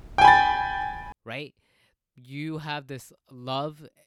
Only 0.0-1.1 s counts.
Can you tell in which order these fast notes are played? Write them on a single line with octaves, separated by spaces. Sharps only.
G5 G#5 B5 A6